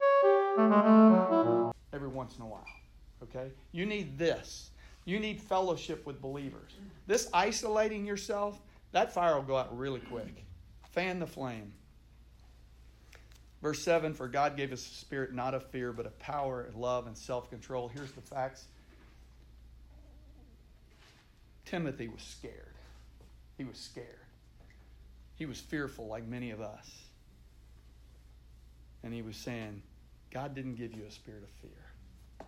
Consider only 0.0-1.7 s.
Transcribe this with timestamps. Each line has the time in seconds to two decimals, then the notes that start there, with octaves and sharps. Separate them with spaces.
0.02 C#5
0.23 G4
0.57 A3
0.70 G#3
0.83 A3
1.10 F#3
1.31 E4
1.44 A#2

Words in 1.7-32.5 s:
every once in a while. Okay? You need this. You need fellowship with believers. This isolating yourself, that fire will go out really quick. Fan the flame. Verse 7 For God gave us a spirit not of fear, but of power, and love, and self control. Here's the facts Timothy was scared. He was scared. He was fearful, like many of us. And he was saying, God didn't give you a spirit of fear.